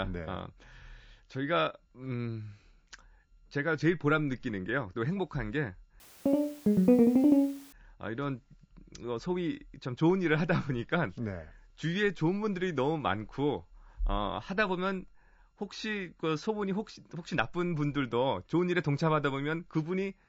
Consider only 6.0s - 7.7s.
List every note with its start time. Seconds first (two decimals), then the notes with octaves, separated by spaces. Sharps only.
6.26 C#4
6.33 D4
6.66 G#3
6.77 F#3
6.88 B3
6.99 A#3
7.07 B3
7.15 C4
7.24 D4
7.32 C#4